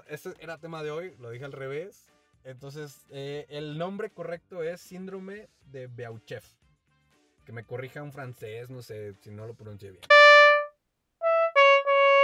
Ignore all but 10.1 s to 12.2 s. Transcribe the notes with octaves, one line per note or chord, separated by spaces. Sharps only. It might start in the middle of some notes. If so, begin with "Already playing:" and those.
Already playing: D5
E5
C#5
C#5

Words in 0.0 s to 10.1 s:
Este era tema de hoy, lo dije al revés. Entonces, eh, el nombre correcto es síndrome de Beauchef. Que me corrija un francés, no sé si no lo pronuncié bien.